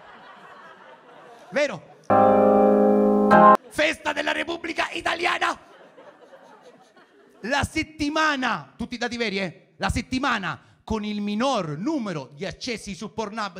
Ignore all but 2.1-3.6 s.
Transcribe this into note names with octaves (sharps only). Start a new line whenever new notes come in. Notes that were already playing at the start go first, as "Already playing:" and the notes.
Already playing: G#2 G3 C4 D5
F3 G#3 C4 C5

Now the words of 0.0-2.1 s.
Vero?